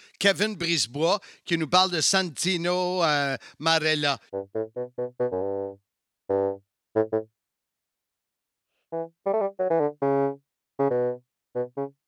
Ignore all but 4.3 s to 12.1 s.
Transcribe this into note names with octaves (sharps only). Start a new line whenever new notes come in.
G2
A2
B2
B2
B2
F#2
G2
G2
A2
A2
E3
G3
A3
G3
F#3
E3
D3
C#3
C#3
B2
B2
C#3